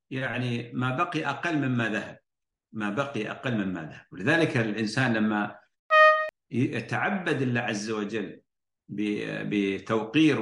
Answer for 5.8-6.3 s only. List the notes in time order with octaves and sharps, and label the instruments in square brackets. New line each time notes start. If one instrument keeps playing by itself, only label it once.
[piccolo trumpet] D#5